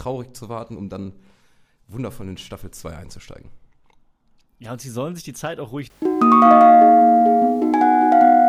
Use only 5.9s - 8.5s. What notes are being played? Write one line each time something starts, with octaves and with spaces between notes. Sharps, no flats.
D#4 F#4
A#3 D#6
C#6
D#4 F#4 F5
D#5
A#3 F5
D#4 G#4
A#3
D#4 G#4
B3
D#4 F#4
G#5
B3 F#5
D#4 F#4
F5
B3 F#5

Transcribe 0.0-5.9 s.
traurig zu warten, um dann wundervoll in Staffel 2 einzusteigen. Ja, und sie sollen sich die Zeit auch ruhig